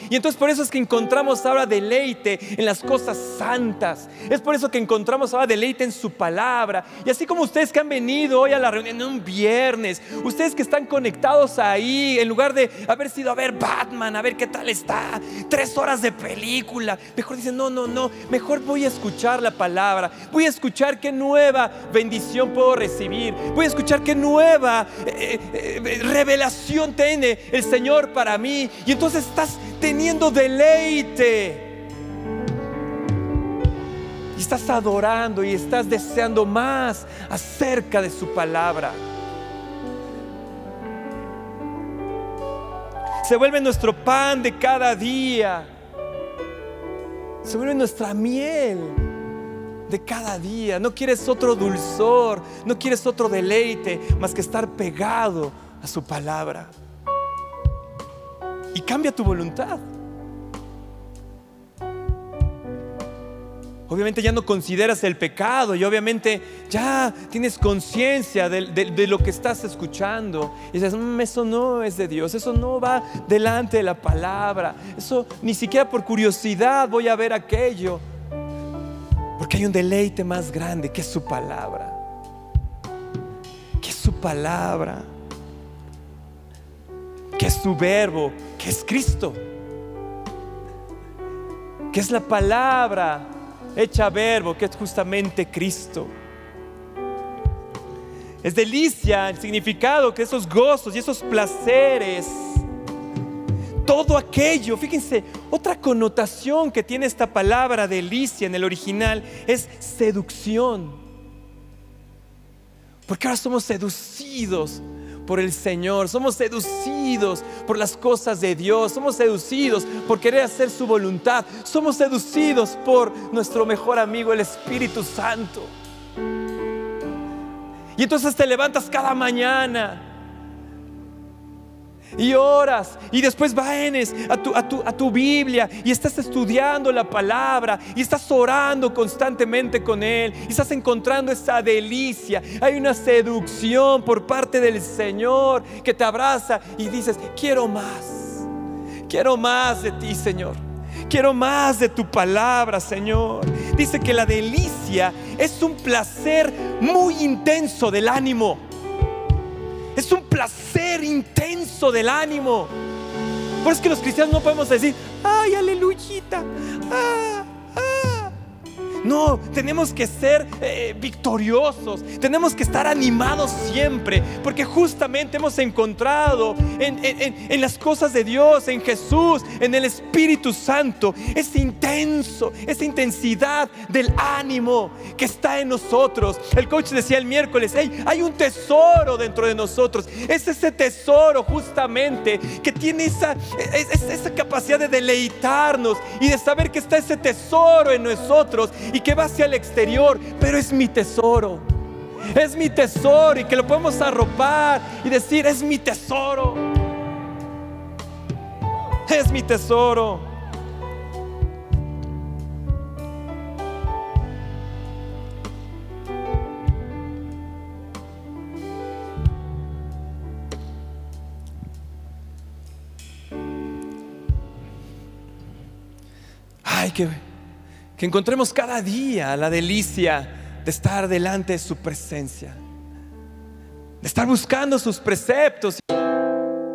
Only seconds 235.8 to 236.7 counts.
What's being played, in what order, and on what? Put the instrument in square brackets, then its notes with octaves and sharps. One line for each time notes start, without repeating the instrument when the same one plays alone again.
[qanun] E3 C4